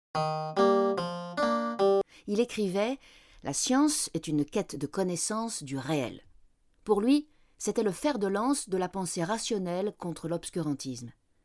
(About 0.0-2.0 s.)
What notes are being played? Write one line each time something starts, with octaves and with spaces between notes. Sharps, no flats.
D#3
G3 A#3
F3
D4
A#3
G3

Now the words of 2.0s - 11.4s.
Il écrivait La science est une quête de connaissance du réel. Pour lui, c'était le fer de lance de la pensée rationnelle contre l'obscurantisme.